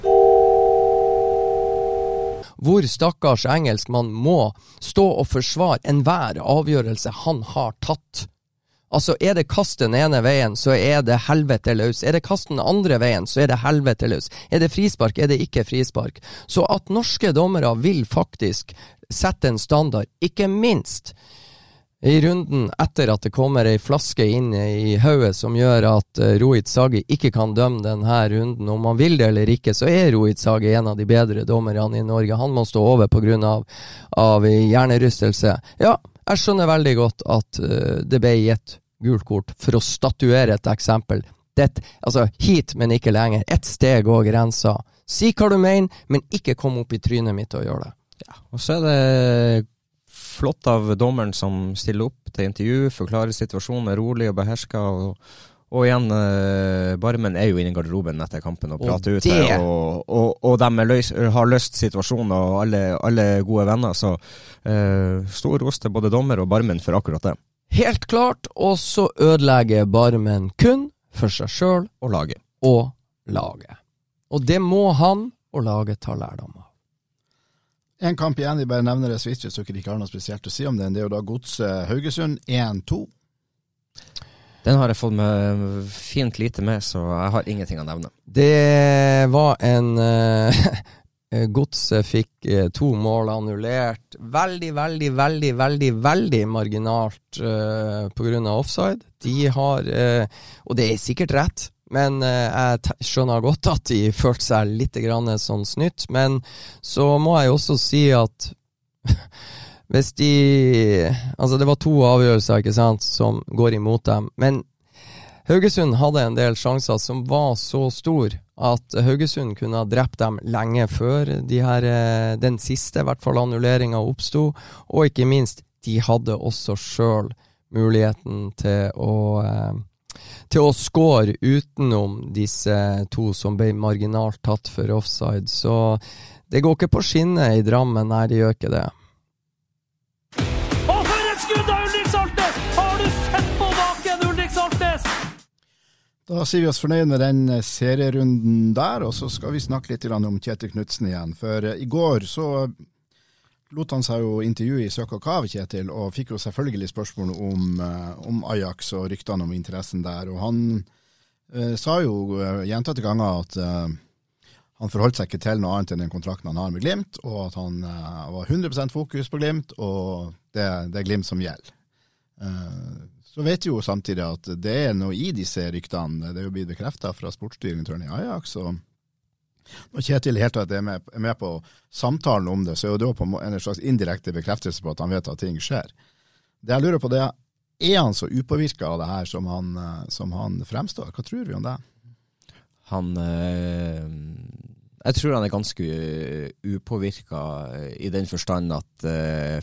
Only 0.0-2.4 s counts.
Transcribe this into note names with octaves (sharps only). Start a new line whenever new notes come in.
G4 A#4 E5 F#5 G5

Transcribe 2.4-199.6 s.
hvor stakkars engelskmann må stå og forsvare enhver avgjørelse han har tatt Altså, er det kast den ene veien, så er det helvete løs. Er det kast den andre veien, så er det helvete løs. Er det frispark, er det ikke frispark. Så at norske dommere vil faktisk sette en standard, ikke minst i runden etter at det kommer ei flaske inn i hodet som gjør at uh, Rohit Sagi ikke kan dømme denne runden. Om han vil det eller ikke, så er Rohit Sagi en av de bedre dommerne i Norge. Han må stå over pga. Av, av hjernerystelse. Ja, jeg skjønner veldig godt at uh, det ble gitt gult kort for å statuere et eksempel. Det, altså, hit, men ikke lenger. Ett steg og grensa. Si hva du mener, men ikke kom opp i trynet mitt og gjør det. Og så er det flott av dommeren som stiller opp til intervju, forklarer situasjonen er rolig og beherska. Og, og igjen, eh, Barmen er jo inne i garderoben etter kampen og Og prater ut det- det. Og, og, og de løs, har løst situasjonen, og alle, alle gode venner. Så eh, stor ros til både dommer og Barmen for akkurat det. Helt klart, og så ødelegger Barmen kun for seg sjøl Og laget. og laget. Og det må han og laget ta lærdom av. En kamp igjen, vi bare nevner det så dere ikke har noe spesielt å si om den. Det er jo da Godset Haugesund 1-2. Den har jeg fått med fint lite med, så jeg har ingenting å nevne. Det var en uh, Godset fikk uh, to mål annullert. Veldig, veldig, veldig, veldig veldig marginalt uh, pga. offside. De har uh, Og det er sikkert rett, men eh, jeg skjønner godt at de følte seg litt grann sånn snytt. Men så må jeg også si at hvis de Altså, det var to avgjørelser, ikke sant, som går imot dem. Men Haugesund hadde en del sjanser som var så store at Haugesund kunne ha drept dem lenge før de her, eh, den siste, i hvert fall annulleringa, oppsto. Og ikke minst, de hadde også sjøl muligheten til å, eh, til å score utenom disse to som ble marginalt tatt for offside. Så det går ikke på skinner i Drammen, nei, det gjør ikke det. Og for et skudd av Ulrik Saltnes! Har du sett på baken, Ulrik Saltnes? Da sier vi oss fornøyd med den eh, serierunden der, og så skal vi snakke litt om Kjetil Knutsen igjen. For eh, i går så lot han seg jo intervjue i Søk og Kav, Kjetil, og fikk jo selvfølgelig spørsmål om, eh, om Ajax og ryktene om interessen der. Og han eh, sa jo eh, gjentatte ganger at eh, han forholdt seg ikke til noe annet enn den kontrakten han har med Glimt, og at han eh, var 100 fokus på Glimt, og det, det er Glimt som gjelder. Eh, så vet vi jo samtidig at det er noe i disse ryktene. Det er jo blitt bekrefta fra sportsdirektøren i Ajax. og når Kjetil helt tatt er med, er med på samtalen om det, så er jo det på en slags indirekte bekreftelse på at han vet at ting skjer. Det jeg lurer på, det er er han så upåvirka av det her som han, eh, som han fremstår? Hva tror vi om det? Han øh, Jeg tror han er ganske upåvirka i den forstand at øh,